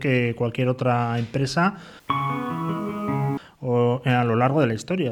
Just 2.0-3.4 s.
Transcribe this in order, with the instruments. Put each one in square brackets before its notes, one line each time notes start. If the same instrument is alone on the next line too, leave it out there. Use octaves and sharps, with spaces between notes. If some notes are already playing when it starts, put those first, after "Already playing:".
[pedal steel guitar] C#3 C#6
B3
E3
G#3
G#3
C#3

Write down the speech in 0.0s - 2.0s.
que cualquier otra empresa